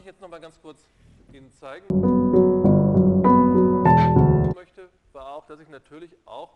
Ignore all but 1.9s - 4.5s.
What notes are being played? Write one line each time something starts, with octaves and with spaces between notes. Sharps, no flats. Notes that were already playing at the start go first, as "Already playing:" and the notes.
Already playing: G1 F#2
B3
F#3
G1
F#2
B3 B5
F#3
E1 A5
D2